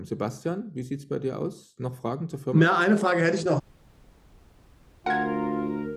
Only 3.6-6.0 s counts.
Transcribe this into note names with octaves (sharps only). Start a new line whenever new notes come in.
D2 F4 A#4 F#5 G#6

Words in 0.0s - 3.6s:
Sebastian, wie sieht es bei dir aus? Noch Fragen zur Firma? Ja, eine Frage hätte ich noch.